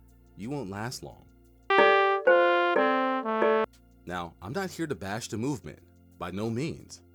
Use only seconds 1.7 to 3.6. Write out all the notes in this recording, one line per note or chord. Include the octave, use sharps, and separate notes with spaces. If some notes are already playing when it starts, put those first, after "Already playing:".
Already playing: G4
A4 D5
F4 C5
C4 A4 D5
A3
A4 D5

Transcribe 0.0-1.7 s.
you won't last long.